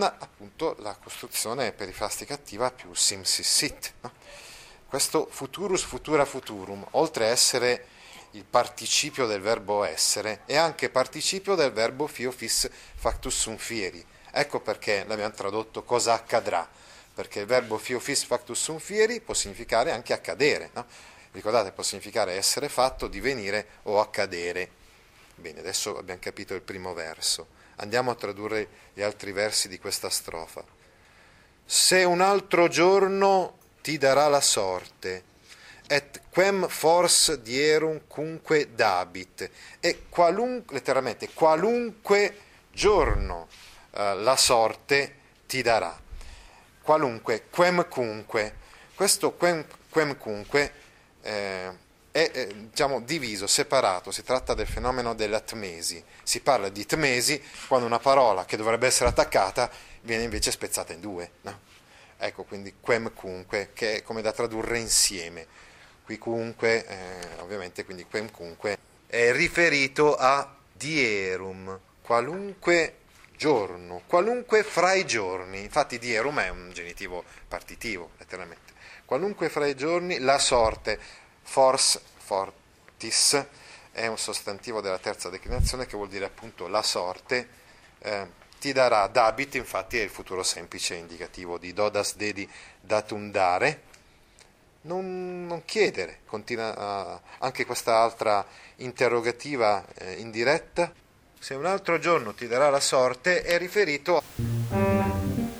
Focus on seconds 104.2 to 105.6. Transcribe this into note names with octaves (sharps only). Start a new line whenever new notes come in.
A#2
G#2 G3
G#2
G2
G2
C3
A#3